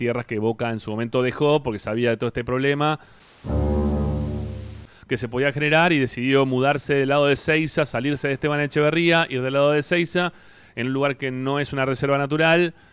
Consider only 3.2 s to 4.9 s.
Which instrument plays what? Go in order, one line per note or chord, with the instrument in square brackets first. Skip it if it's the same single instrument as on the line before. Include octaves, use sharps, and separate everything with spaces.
[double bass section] D2 G#2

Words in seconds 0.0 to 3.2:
tierras que Boca en su momento dejó, porque sabía de todo este problema